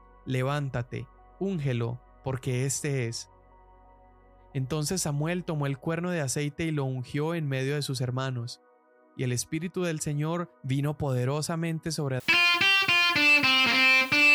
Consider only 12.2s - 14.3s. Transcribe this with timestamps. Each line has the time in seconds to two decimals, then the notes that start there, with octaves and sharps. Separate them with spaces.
12.29 E4
12.34 F4
12.62 G4
12.89 F4
13.16 D4
13.44 C4
13.67 A#3
13.71 C4
14.12 D4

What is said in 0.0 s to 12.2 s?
Levántate, úngelo, porque éste es. Entonces Samuel tomó el cuerno de aceite y lo ungió en medio de sus hermanos, y el Espíritu del Señor vino poderosamente sobre